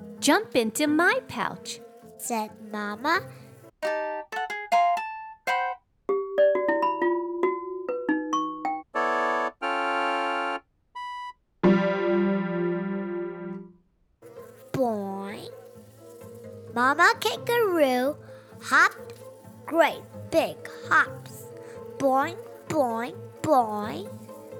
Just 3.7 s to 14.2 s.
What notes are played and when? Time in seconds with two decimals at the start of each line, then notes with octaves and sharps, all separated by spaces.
3.83 D#4 G4 A5
4.32 A4 F#5
4.50 G#4
4.72 F5 G#5 A#5 C6
4.97 A5
5.47 C5 F#5 G5 B5
6.09 G4
6.38 D5
6.55 F#4
6.68 E4
6.82 B5
7.02 F4
7.43 F#4
7.89 B4
8.09 D#4
8.33 C#6
8.65 G5
8.95 B3 E4 A4 C#5 D5
9.62 C#4 F4 A4 G5 F6
10.96 B5
11.63 F3 G3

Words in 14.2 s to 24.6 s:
Boing. Mama kangaroo hopped great big hops. Boing, boing, boing.